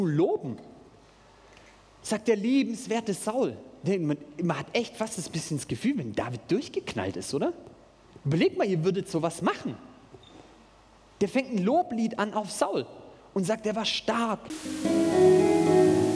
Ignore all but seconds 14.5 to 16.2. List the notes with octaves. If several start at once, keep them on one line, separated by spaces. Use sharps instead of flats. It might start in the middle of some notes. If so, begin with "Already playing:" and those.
Already playing: D#4
C4
G#3 C#4 E4
E3
D#4 F#4
G#3
E4 G#4
E3
C4 D#4 F#4
A2